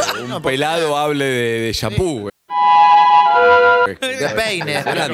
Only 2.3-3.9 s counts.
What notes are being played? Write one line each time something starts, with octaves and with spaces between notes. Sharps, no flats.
G#5 B5
B4 F5